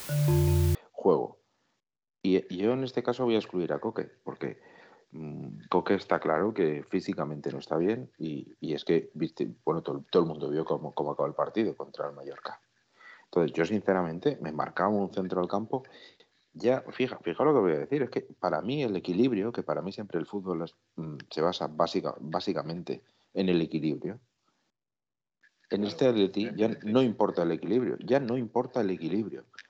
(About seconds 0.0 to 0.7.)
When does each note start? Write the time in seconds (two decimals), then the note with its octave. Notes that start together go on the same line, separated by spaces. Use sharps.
0.09 D3
0.28 F2
0.47 F2